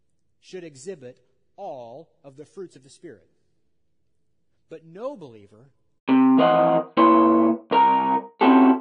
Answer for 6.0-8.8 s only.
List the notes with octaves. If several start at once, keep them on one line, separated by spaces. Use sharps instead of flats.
C3
F2 E3 A#4 C5 D#5 F#5
A#2 E4 B4 C#5 C6
C2 A#4 A#5
C4 C#4 E4 F#4 G4 A4